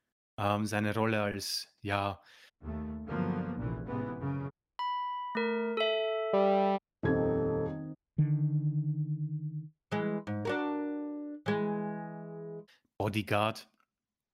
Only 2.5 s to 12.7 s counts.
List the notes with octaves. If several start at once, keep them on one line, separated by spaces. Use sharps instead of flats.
D#2 A3
G2 D3 F3 F#3 A#3 B3
F1 A#1 A#2 E3
A1 G#2 C3 E3 B3
F#2 C#3
B5
A3 A#4
A4 E5
G3
D#1 F2 D#3 C4 D#4 A4 G#6
D3 D#3
E3 G#3
G#2
D4 F#4 A#4
E3 G#3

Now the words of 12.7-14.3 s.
Bodyguard